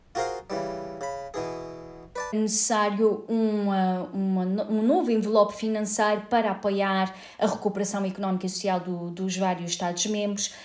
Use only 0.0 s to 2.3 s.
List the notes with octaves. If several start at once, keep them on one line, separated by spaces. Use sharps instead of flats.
F4 F#4 G#4 A#4 C5 F5
C#3 E3 G3
C#3 B5
B2 E3 G#4
B4 D5 A5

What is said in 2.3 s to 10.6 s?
necessário uma, uma, um novo envelope financeiro para apoiar a recuperação económica e social do, dos vários Estados-membros,